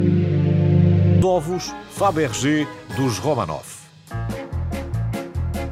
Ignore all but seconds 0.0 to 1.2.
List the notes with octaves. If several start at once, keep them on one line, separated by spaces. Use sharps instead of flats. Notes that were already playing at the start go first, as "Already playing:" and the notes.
Already playing: G2 D3 F3